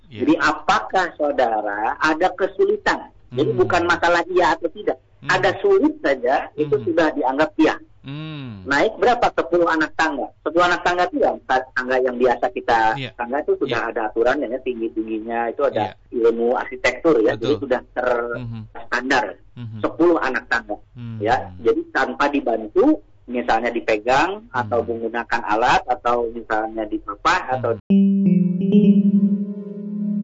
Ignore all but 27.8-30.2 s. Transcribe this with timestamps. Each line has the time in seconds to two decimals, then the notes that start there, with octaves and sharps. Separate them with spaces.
27.90 G3
28.26 F3
28.61 G3
28.72 G#3
28.84 G3